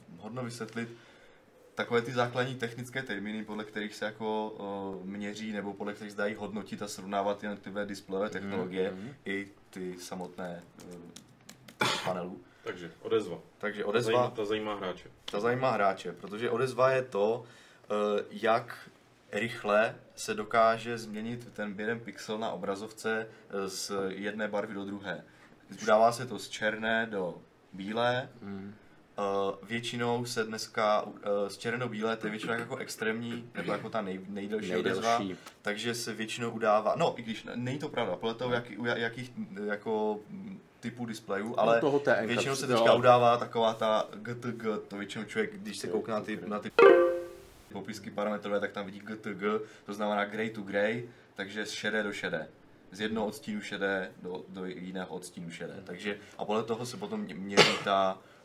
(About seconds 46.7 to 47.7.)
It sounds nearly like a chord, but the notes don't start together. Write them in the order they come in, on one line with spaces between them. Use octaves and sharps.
A#4 G4 C5 F4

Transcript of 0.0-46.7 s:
hodno vysvětlit takové ty základní technické termíny, podle kterých se jako uh, měří nebo podle kterých se dají hodnotit a srovnávat jednotlivé displejové technologie mhm. i ty samotné uh, panelů. Takže odezva. Takže Ta odezva, zajímá, ta zajímá hráče. ta zajímá hráče, protože odezva je to, eh, jak rychle se dokáže změnit ten během pixel na obrazovce eh, z jedné barvy do druhé. Udává se to z černé do bílé. Mm. Eh, Většinou se dneska eh, z černé do bílé, to je většinou jako extrémní, nebo jako ta nej, nejdelší, odezva, Nejdelší. takže se většinou udává, no i když není to pravda, podle toho, jaký, u ja- jakých jako typů displejů, ale toho TNK většinou se jo. teďka udává taková ta GTG, to většinou člověk, když se koukne na ty, na ty